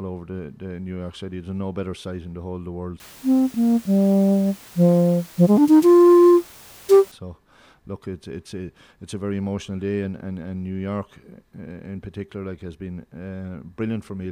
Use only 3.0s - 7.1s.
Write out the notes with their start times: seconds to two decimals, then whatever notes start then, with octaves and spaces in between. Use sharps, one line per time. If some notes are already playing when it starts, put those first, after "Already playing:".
3.24 C4
3.55 A#3
3.86 G3
4.76 F3
5.38 F3
5.48 G#3
5.58 D4
5.68 D#4
5.83 F4
6.90 G4